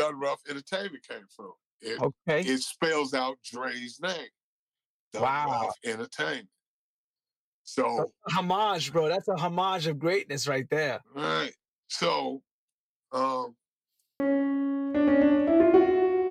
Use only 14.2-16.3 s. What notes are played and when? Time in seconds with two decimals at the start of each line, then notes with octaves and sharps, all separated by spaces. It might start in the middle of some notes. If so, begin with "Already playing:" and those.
Already playing: C#4
14.94 D4
15.08 C#4
15.21 D4
15.47 E4
15.60 F4
15.74 F#4